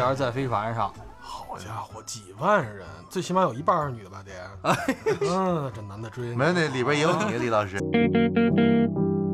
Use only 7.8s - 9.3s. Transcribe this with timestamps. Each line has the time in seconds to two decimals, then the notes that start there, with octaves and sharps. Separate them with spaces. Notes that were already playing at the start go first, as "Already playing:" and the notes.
Already playing: F#2 D#3 F#3
7.94 A#3
8.00 F#2 D#3 F#3
8.15 A#3
8.36 A#3
8.48 G2 E3 G3
8.58 A#3
8.96 G2 E3 G3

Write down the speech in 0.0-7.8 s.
要是在飞船上，好家伙，几万人，最起码有一半是女的吧？得，嗯，这男的追没，那里边也有你，李老师。